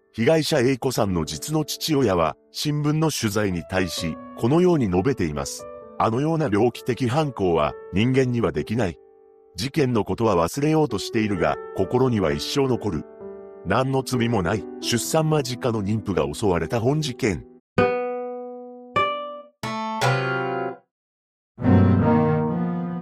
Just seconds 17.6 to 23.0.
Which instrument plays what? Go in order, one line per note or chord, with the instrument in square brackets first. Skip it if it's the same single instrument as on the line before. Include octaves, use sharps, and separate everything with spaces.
[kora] B3
D5
[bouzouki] A3
C3 F#3 F4 B4
[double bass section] G2 B2 F#3 A3 A#3 C4
D#3 A#3
F3 B3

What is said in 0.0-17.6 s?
被害者 A 子さんの実の父親は、新聞の取材に対し、このように述べています。あのような猟奇的犯行は人間にはできない。事件のことは忘れようとしているが、心には一生残る。何の罪もない出産間近の妊婦が襲われた本事件。